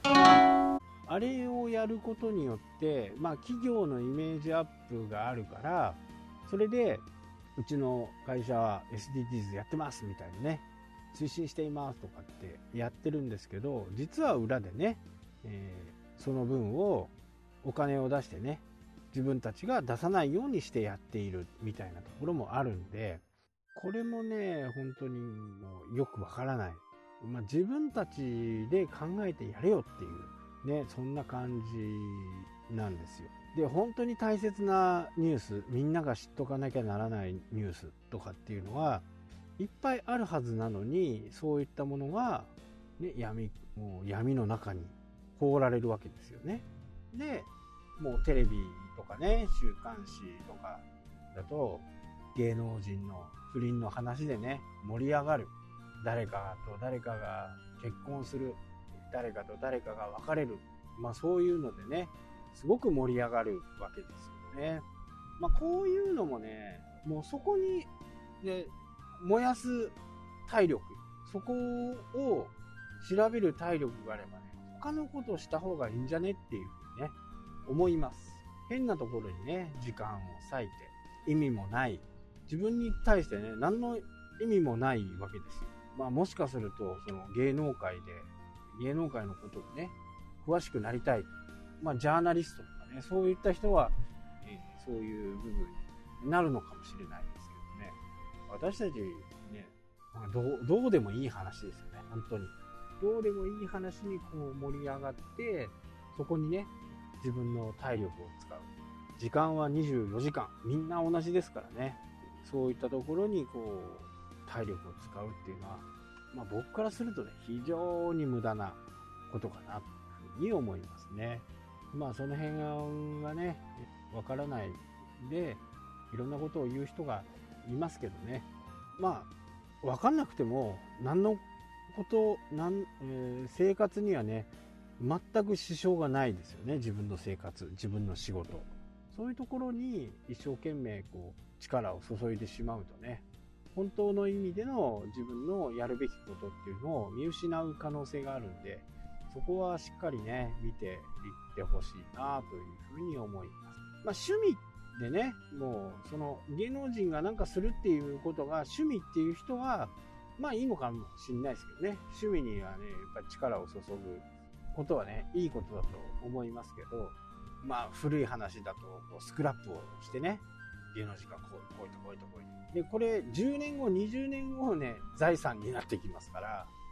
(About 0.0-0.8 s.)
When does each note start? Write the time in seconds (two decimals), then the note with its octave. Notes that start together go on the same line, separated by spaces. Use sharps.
0.04 C#4
0.15 F#4
0.25 E4